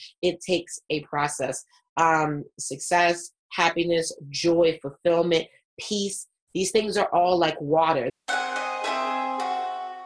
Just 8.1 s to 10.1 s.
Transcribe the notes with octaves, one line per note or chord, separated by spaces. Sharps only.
C4 E4 G#4 F#5
D#5
C4 E4 G#4 E5
F#4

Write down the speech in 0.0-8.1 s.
it takes a process. Um, success happiness joy fulfillment peace these things are all like water.